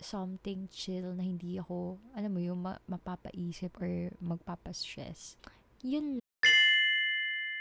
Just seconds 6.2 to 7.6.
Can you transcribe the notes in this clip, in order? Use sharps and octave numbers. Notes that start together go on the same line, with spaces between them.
A6 C7 F#7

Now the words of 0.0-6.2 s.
something chill na hindi ako, alam mo yung ma- mapapaisip or magpapastress. Yun